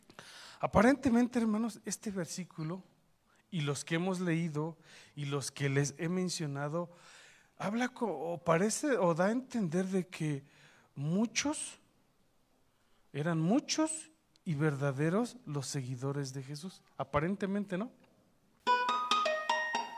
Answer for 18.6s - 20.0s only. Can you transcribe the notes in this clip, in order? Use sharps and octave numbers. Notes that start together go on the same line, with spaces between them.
B4
D#6
D#6
D#5
A#5
A#5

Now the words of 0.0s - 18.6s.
Aparentemente, hermanos, este versículo y los que hemos leído y los que les he mencionado, habla o parece o da a entender de que muchos, eran muchos y verdaderos los seguidores de Jesús. Aparentemente no.